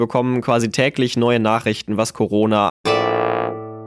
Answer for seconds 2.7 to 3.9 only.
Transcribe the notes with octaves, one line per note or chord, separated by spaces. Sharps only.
A#1 A2 D5 E5